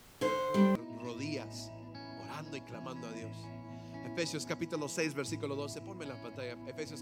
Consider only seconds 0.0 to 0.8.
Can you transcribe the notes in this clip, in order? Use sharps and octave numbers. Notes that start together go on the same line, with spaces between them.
D3 C5
G3 D4